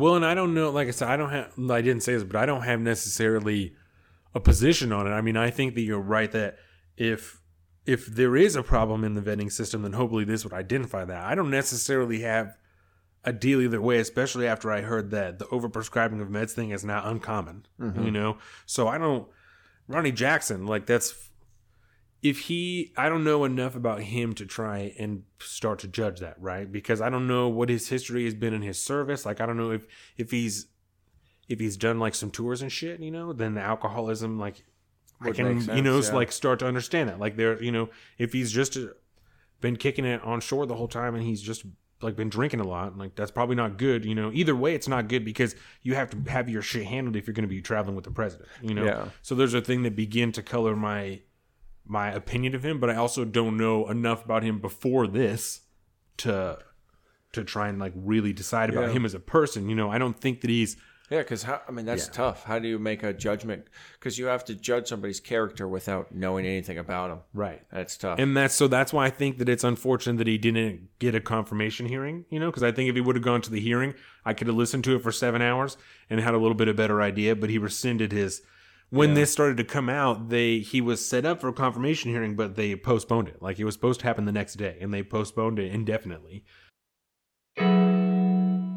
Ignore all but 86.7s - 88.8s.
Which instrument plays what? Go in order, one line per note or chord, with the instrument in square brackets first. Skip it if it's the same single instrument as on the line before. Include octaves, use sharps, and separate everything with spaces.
[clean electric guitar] F#3 E4 G#4 A4 B4